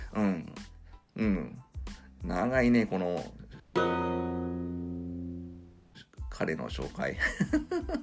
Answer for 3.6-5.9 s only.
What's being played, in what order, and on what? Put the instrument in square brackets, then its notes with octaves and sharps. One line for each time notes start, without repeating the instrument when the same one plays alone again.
[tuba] F2 [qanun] F#3 D#5 [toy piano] F4 A#4 C5